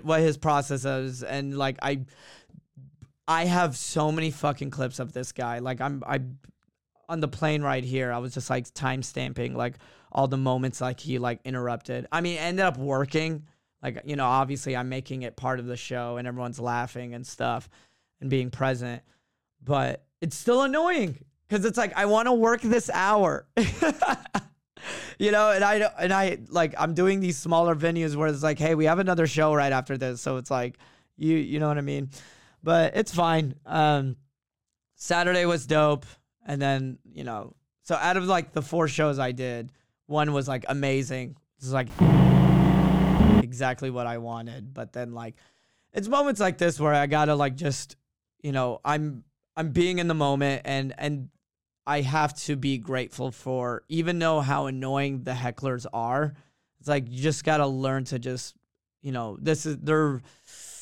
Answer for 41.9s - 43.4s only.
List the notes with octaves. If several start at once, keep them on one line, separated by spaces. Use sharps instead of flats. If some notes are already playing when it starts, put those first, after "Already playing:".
C2 C3 D#3 F#3
D1 D#2 G#3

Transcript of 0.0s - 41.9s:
what his process is." And like, I, I have so many fucking clips of this guy. Like, I'm I, on the plane right here. I was just like time stamping like all the moments like he like interrupted. I mean, it ended up working. Like, you know, obviously I'm making it part of the show, and everyone's laughing and stuff, and being present. But it's still annoying because it's like I want to work this hour. you know and i and i like i'm doing these smaller venues where it's like hey we have another show right after this. So it's like you you know what i mean? But it's fine. Um saturday was dope. And then you know so out of like the four shows i did one was like amazing. This is like